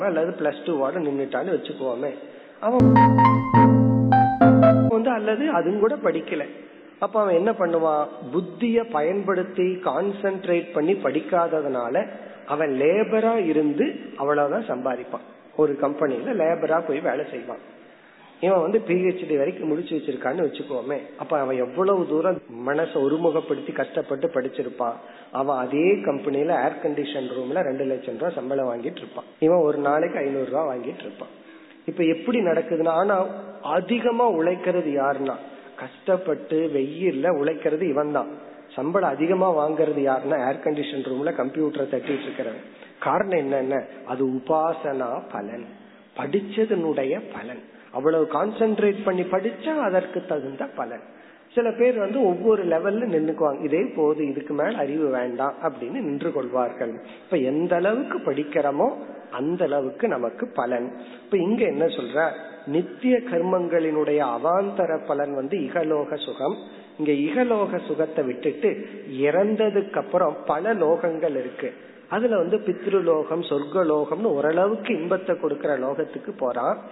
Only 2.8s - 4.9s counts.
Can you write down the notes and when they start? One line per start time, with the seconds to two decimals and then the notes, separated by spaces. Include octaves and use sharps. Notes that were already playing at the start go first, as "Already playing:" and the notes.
Already playing: A#2 A3 C4
2.96 A#5
3.18 A#5
3.25 C6
3.54 A#2 A3 C4 A#5
4.12 G5
4.41 A#2 A3 C4 F5
4.63 E5